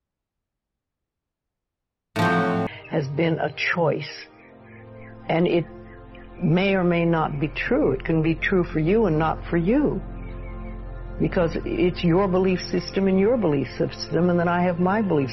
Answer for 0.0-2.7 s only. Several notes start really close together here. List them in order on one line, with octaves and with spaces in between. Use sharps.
A2 F3 C4 F#3